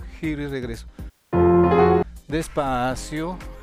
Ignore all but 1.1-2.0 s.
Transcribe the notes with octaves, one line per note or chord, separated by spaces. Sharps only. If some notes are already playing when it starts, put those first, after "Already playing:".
F1 F2 F3 F4
F1 F2 F3 F4
G#4
F#4